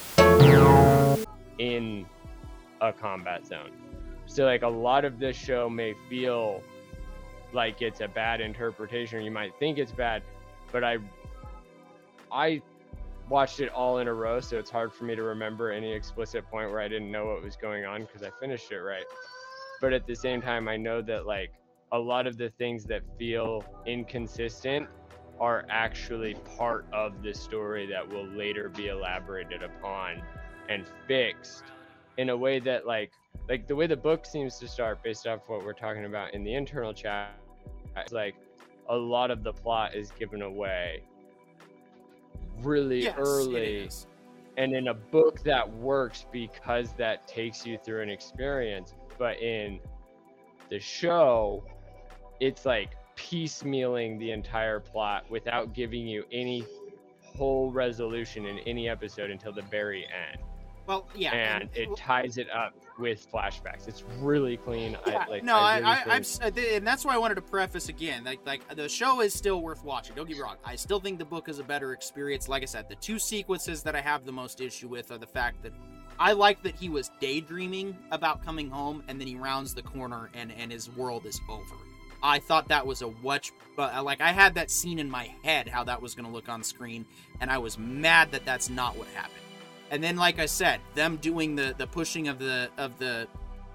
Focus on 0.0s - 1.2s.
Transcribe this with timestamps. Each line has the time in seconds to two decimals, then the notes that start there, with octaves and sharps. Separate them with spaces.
0.18 E2 F3 A3 C#5
0.40 E1 C#3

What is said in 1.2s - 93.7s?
in a combat zone. So like a lot of this show may feel like it's a bad interpretation or you might think it's bad, but I I watched it all in a row, so it's hard for me to remember any explicit point where I didn't know what was going on because I finished it right. But at the same time, I know that like a lot of the things that feel inconsistent are actually part of the story that will later be elaborated upon and fixed in a way that like like the way the book seems to start based off what we're talking about in the internal chat it's like a lot of the plot is given away really Yes, early and in a book that works because that takes you through an experience. But in the show it's like piecemealing the entire plot without giving you any whole resolution in any episode until the very end. Well, yeah, and it ties it up with flashbacks it's really clean Yeah, I, like, no, I, really I, think- th- and that's why I wanted to preface again. Like, like the show is still worth watching. Don't get me wrong. I still think the book is a better experience. Like I said, the two sequences that I have the most issue with are the fact that I like that he was daydreaming about coming home, and then he rounds the corner and and his world is over. I thought that was a watch, but uh, like I had that scene in my head how that was going to look on screen, and I was mad that that's not what happened. And then, like I said, them doing the the pushing of the of the